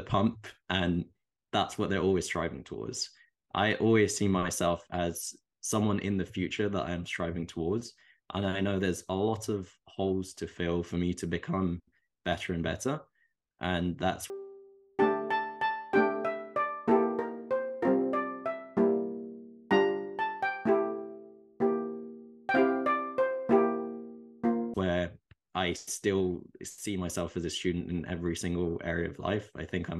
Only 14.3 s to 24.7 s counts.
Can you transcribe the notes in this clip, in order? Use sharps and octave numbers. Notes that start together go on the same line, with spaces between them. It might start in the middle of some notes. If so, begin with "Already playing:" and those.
Already playing: G4
A3 D4 G4 A5
A5
A5
A3 D4 G4 G5
E5
D5
A#3 E4 G4 A4
A#4
C5
G3 C4 F4 A#4
D5
E5
G3 A#3 E4
G3 D4 F4 A#5
A5
G5
A3 E4 G4
A#3 E4 G4
G5
C4 E4 G4 F5
D5
C5
A#3 E4 G4
A#3 F4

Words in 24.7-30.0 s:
where I still see myself as a student in every single area of life. I think I'm